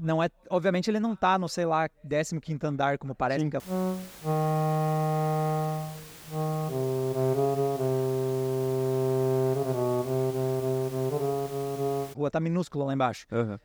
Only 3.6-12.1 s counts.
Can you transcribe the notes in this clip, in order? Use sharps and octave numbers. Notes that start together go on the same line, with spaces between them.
F#3
D#3
D#3
C3
C3
C#3
C#3
C3
C#3
C3
B2
C3
C3
C3
C3
D3
C#3
C#3
C#3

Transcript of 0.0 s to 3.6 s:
Não é, obviamente ele não tá no, sei lá, 15 andar, como parece, que a